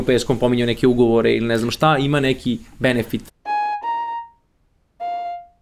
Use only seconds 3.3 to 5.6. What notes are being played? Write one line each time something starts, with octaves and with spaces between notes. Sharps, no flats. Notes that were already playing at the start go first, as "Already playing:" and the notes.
G#5
A#5
F5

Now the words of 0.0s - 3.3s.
u PSK-om pominjao neke ugovore ili ne znam šta, ima neki benefit.